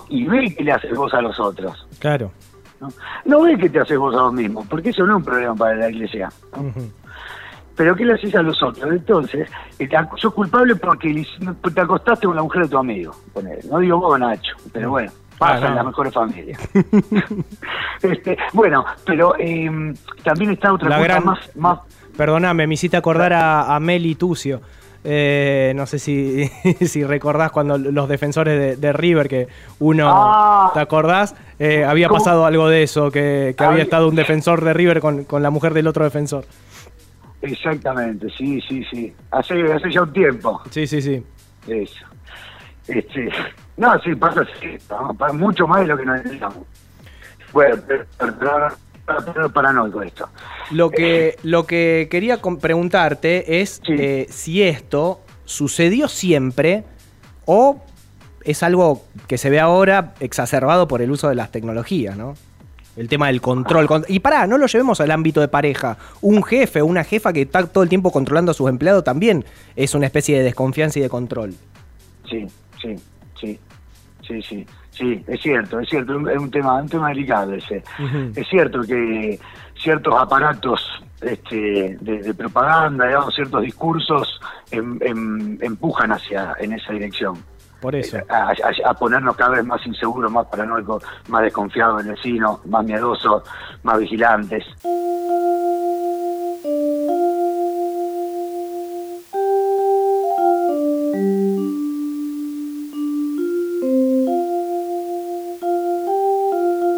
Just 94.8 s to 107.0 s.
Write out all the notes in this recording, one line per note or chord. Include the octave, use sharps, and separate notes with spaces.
F4 F5
F4 F5
D4 D5
F4 F5
G4 G5
G4 G5
F5
G5
F4 F5
D4 D5
G3 G4
D4
D4
F4
C4 C5
F4 F5
F4 F5
G4 G5
F4 F5
F4 F5